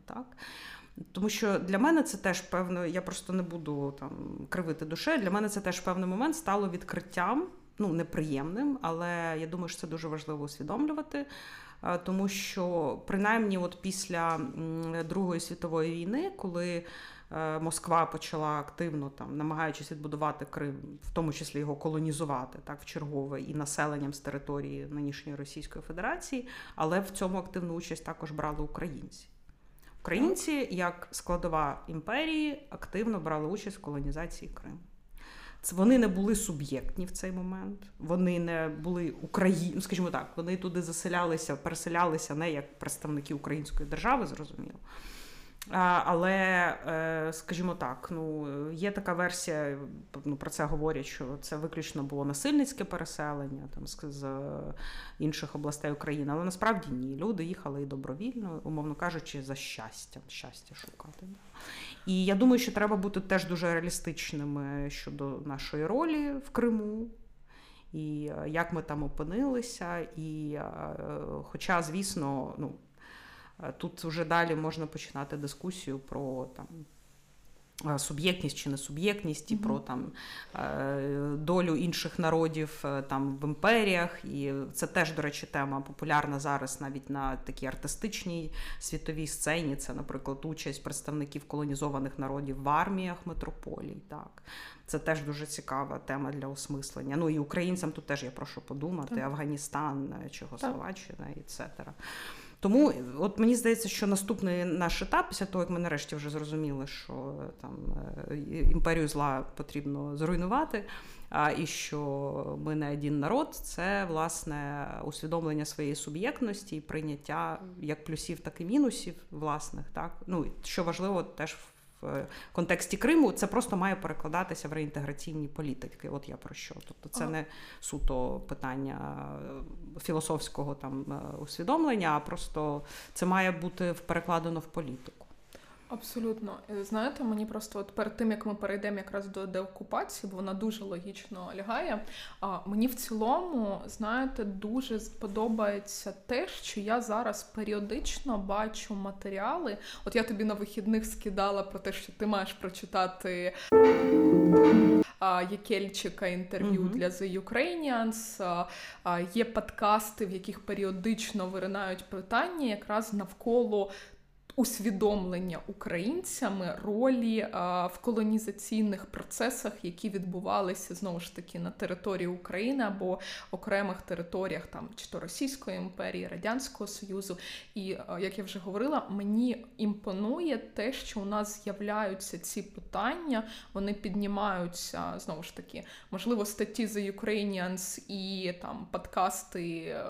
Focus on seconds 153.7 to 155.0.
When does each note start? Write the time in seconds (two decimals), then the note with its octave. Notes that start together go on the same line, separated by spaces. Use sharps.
153.72 C4 A4
153.92 C4
154.12 D#4
154.32 F3
154.52 D#4 A4
154.72 A3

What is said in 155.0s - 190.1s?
а, Єкельчика інтерв'ю mm-hmm. для The Ukrainians. А, а, Є подкасти, в яких періодично виринають питання якраз навколо усвідомлення українцями ролі а, в колонізаційних процесах, які відбувалися знову ж таки на території України або окремих територіях там чи то Російської імперії, Радянського Союзу. І а, як я вже говорила, мені імпонує те, що у нас з'являються ці питання, вони піднімаються знову ж таки, можливо, статті The Ukrainians і там подкасти.